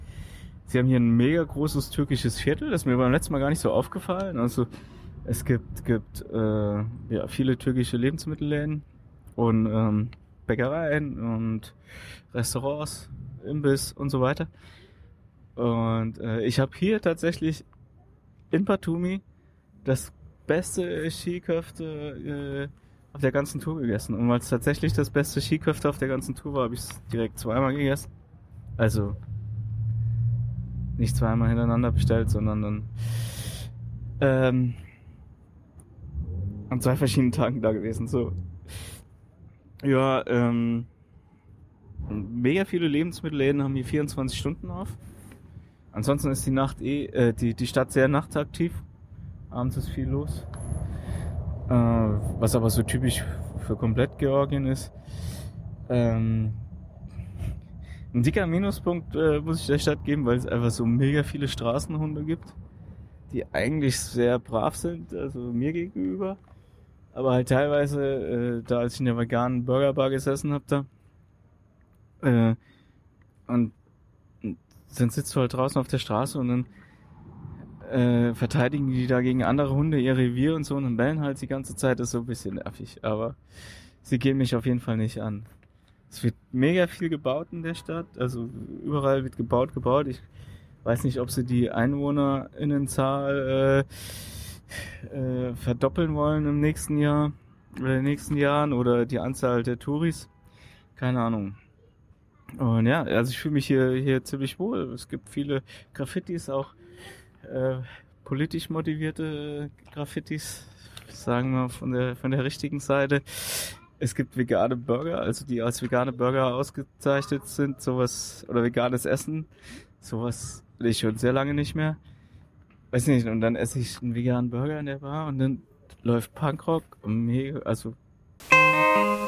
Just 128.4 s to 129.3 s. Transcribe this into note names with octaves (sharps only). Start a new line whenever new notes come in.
D#3 C5
D#4
G#3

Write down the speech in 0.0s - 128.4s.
Sie haben hier ein mega großes türkisches Viertel, das mir beim letzten Mal gar nicht so aufgefallen. Also es gibt, gibt äh, ja, viele türkische Lebensmittelläden und ähm, Bäckereien und Restaurants Imbiss und so weiter. Und äh, ich habe hier tatsächlich in Batumi das beste Skiköfte äh, auf der ganzen Tour gegessen. Und weil es tatsächlich das beste Skiköfte auf der ganzen Tour war, habe ich es direkt zweimal gegessen. Also nicht zweimal hintereinander bestellt, sondern dann ähm, an zwei verschiedenen Tagen da gewesen. So. Ja, ähm, mega viele Lebensmittelläden haben hier 24 Stunden auf. Ansonsten ist die Nacht eh, äh, die, die Stadt sehr nachtaktiv. Abends ist viel los. Äh, was aber so typisch für komplett Georgien ist. Ähm, ein dicker Minuspunkt äh, muss ich der Stadt geben, weil es einfach so mega viele Straßenhunde gibt, die eigentlich sehr brav sind, also mir gegenüber. Aber halt teilweise, äh, da als ich in der veganen Burgerbar gesessen habe, da äh, und dann sitzt du halt draußen auf der Straße und dann äh, verteidigen die da gegen andere Hunde ihr Revier und so und bellen halt die ganze Zeit. Ist so ein bisschen nervig, aber sie gehen mich auf jeden Fall nicht an. Es wird mega viel gebaut in der Stadt, also überall wird gebaut, gebaut. Ich weiß nicht, ob sie die EinwohnerInnenzahl äh, äh, verdoppeln wollen im nächsten Jahr oder in den nächsten Jahren oder die Anzahl der Touris. Keine Ahnung. Und ja, also ich fühle mich hier, hier ziemlich wohl. Es gibt viele Graffitis, auch äh, politisch motivierte Graffitis, sagen wir von der, von der richtigen Seite. Es gibt vegane Burger, also die als vegane Burger ausgezeichnet sind, sowas, oder veganes Essen, sowas ich schon sehr lange nicht mehr. Weiß nicht, und dann esse ich einen veganen Burger in der Bar und dann läuft Punkrock mega, also